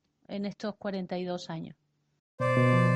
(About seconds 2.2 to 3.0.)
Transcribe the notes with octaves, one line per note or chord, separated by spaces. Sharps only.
B2 C5 D5
B2
F3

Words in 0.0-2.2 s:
en estos 42 años.